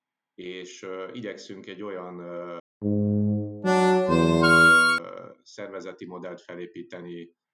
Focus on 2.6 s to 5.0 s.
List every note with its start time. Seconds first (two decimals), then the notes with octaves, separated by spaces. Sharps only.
2.83 G#2
3.65 F#3 D4
4.09 E2 C5
4.43 C#6 F6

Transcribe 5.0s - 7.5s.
szervezeti modellt felépíteni,